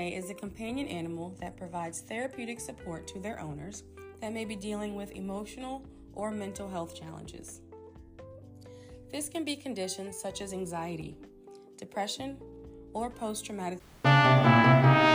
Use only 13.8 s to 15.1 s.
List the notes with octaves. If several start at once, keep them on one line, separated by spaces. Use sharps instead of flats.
C#3 D4
C3
A2
A#2 E4
C3
C#3 D#4